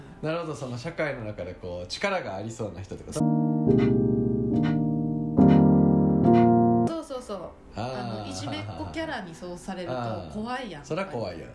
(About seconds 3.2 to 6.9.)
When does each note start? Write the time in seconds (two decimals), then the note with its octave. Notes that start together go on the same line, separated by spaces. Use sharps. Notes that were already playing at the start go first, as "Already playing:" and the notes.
Already playing: D#3 A#3 D4
3.66 C2 A#2 G#3 D#4 G4
4.51 D#3 A#3 D4
5.37 F2 D#3 G3 A#3
6.22 A#2 F3 A#3 F4